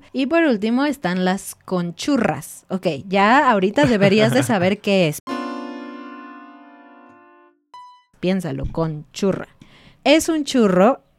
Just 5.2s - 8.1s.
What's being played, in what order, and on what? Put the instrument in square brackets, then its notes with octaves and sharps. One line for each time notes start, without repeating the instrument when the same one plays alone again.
[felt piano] B3 C#4 [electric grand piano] D4 F4 C6
[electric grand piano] B5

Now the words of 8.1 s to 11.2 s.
Piénsalo, conchurra. Es un churro